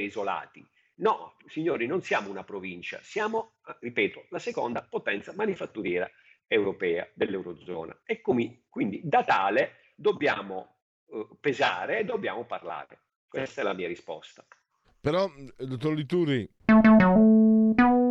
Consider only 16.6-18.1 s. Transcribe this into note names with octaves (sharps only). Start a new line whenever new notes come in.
A3
A3
F#3
A3
B3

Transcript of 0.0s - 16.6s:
isolati. No, signori, non siamo una provincia, siamo, ripeto, la seconda potenza manifatturiera europea dell'Eurozona. E come, quindi da tale dobbiamo eh, pesare e dobbiamo parlare. Questa è la mia risposta. Però, dottor Lituri,